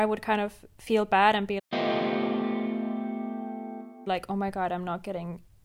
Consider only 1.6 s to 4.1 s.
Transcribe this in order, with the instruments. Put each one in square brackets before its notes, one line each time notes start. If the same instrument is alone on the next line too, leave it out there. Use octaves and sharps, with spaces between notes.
[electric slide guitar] A3 B3 F4 G4 C5 D#5